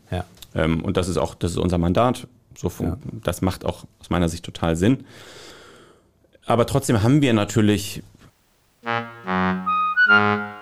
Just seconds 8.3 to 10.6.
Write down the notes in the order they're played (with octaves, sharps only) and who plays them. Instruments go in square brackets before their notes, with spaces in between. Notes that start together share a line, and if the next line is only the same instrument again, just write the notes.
[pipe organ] A#2
F#2
[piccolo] D#6
F#6
[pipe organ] G#2 [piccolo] F6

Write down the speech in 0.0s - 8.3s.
Ja. Ähm, und das ist auch, das ist unser Mandat. So, ja. Das macht auch aus meiner Sicht total Sinn. Aber trotzdem haben wir natürlich,